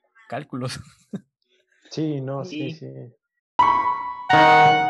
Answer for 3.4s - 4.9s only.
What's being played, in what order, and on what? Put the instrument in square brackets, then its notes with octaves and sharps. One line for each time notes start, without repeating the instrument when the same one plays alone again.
[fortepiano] B5 C#6
[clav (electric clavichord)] D#3 A#5 [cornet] F#5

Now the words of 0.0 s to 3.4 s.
cálculos. Sí, no, sí, sí.